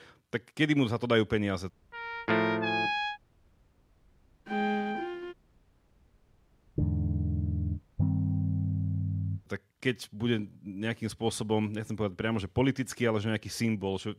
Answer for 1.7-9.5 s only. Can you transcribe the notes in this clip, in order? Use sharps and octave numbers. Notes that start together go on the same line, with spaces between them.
A#4
A2 F3 A3 A#4
G#5
G#3 G5
F4
E2 G#2 D3
G2 D#3 G3 C4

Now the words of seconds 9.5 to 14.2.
Tak keď bude nejakým spôsobom, nechcem povedať priamo, že politický, ale že nejaký symbol, že